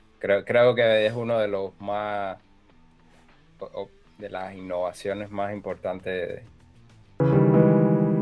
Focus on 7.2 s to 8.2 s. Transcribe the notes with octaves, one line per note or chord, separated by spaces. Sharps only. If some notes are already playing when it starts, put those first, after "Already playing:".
Already playing: C#3 E3
D#3 G3
E3 G#3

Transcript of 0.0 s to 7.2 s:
Creo, creo que es uno de los más de las innovaciones más importantes